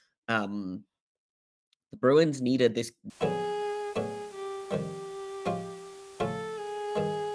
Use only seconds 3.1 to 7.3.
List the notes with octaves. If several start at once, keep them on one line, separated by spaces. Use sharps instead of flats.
F2 D3 F#3 B3 E4 G#4
B2 F#3 A3 D4 G#4
G4
F2 C3 D#3 G3 G4
F3 G#3 C#4 F4
C#3 F3 A3 C#4 F4 A4
G#4
G2 D#3 G#3